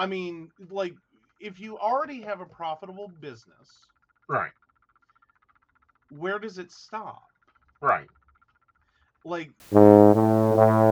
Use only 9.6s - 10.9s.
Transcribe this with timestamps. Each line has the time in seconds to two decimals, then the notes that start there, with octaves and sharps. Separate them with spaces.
9.73 G#2
10.14 A2
10.55 A2